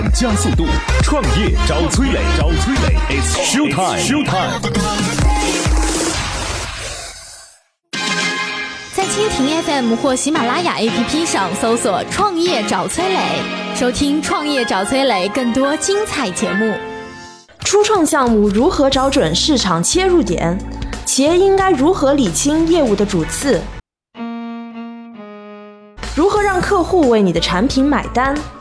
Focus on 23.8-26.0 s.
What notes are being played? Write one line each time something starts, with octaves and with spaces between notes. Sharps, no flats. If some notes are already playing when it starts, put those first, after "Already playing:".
A#3
A#3
G#3